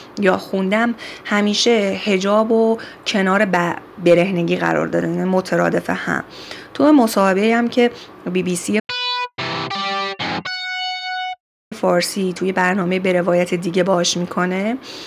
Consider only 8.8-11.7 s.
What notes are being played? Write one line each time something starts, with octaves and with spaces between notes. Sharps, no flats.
B4
C3 E3
G4 D5
F2 G#2
F#5